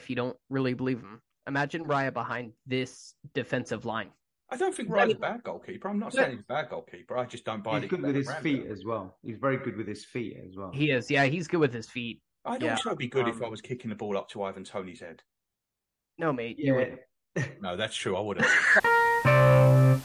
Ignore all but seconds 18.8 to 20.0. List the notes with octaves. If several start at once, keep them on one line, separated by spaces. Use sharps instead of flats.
A#4
C3 C4 D5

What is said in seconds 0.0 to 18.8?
if you don't really believe him, imagine Raya behind this defensive line. I don't think I mean- a bad goalkeeper. I'm not Yeah. saying he's a bad goalkeeper. I just don't buy He's that good with his than feet as well. He's very good with his feet as well. He is, yeah, he's good with his feet. I'd Yeah. also be good if Um, I was kicking the ball up to Ivan Toney's head. No, mate, you yeah. No, that's true. I wouldn't.